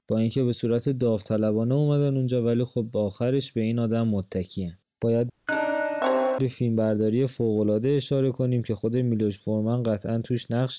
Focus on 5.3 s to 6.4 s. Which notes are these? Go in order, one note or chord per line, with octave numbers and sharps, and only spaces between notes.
D4 D#4 F#6
C4 G4 C#5 E5